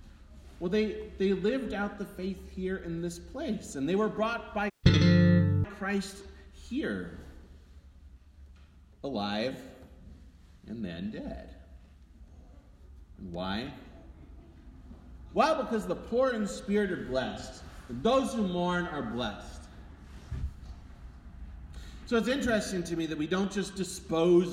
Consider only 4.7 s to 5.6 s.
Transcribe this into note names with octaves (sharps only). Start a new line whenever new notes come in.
G2 D3 F3
D#3
F3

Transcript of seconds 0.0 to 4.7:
well, they, they lived out the faith here in this place, and they were brought by